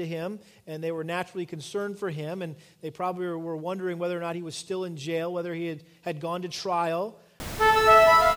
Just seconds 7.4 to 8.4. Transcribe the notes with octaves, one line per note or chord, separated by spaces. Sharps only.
A4
E6
E5
B5
F5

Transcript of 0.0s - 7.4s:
to him, and they were naturally concerned for him. And they probably were wondering whether or not he was still in jail, whether he had, had gone to trial,